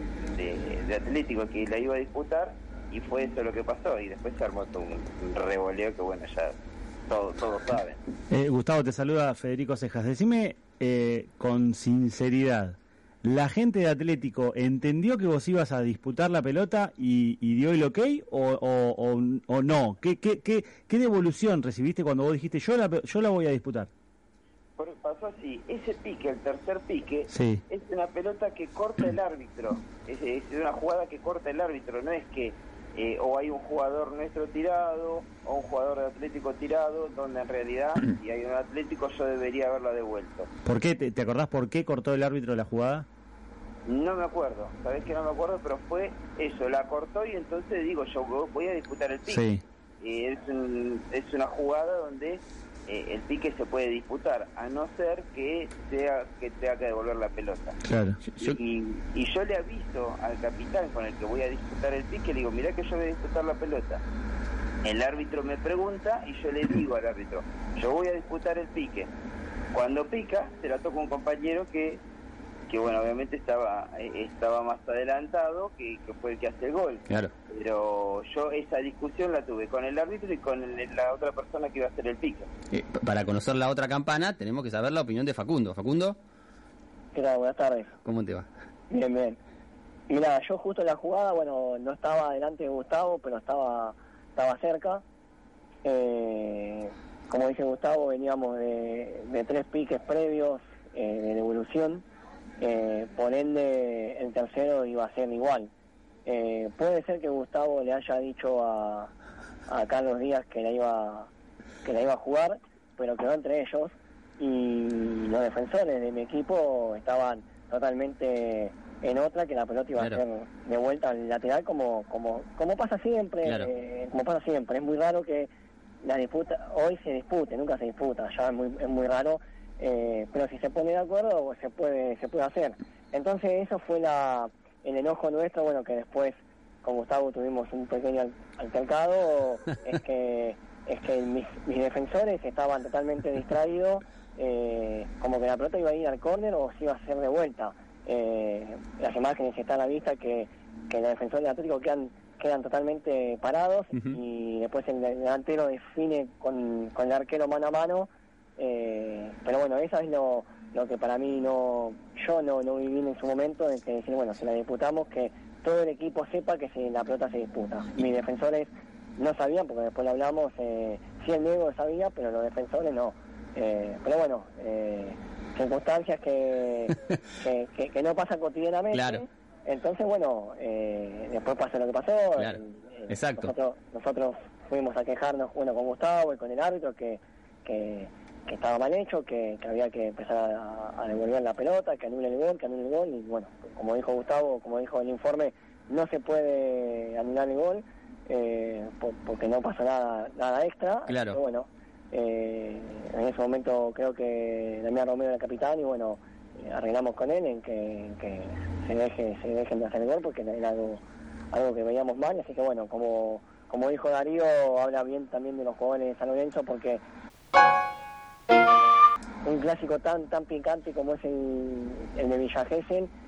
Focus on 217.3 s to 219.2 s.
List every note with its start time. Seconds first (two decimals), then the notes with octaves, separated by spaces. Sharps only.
217.54 C#5 F#5 G#5
218.49 A#3 F4 F5
218.66 D6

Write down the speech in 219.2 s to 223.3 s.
un clásico tan tan picante como es el, el de Villa Gesell,